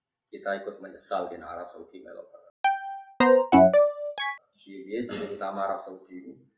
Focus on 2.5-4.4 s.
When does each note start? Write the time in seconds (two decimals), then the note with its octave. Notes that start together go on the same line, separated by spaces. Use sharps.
2.64 G5
3.20 B3 C5 A#5
3.52 F#2 C#4 E4 F#5
3.73 D5
4.18 G#5 C#6 B6